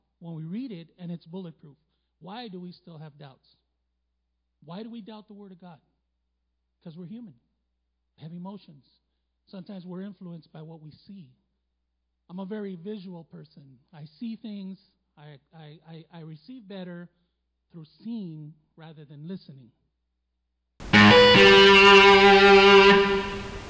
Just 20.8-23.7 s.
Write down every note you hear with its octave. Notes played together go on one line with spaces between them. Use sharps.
G#2
B4
G3